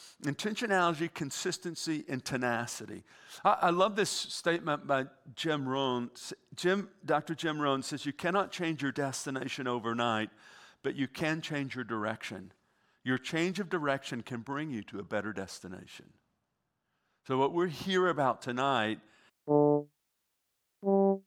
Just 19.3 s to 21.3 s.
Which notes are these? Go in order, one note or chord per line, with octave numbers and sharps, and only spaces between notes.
D3
G3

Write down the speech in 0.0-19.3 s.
intentionality, consistency, and tenacity. I, I love this statement by Jim Rohn. Jim, Dr. Jim Rohn says, You cannot change your destination overnight, but you can change your direction. Your change of direction can bring you to a better destination. So, what we're here about tonight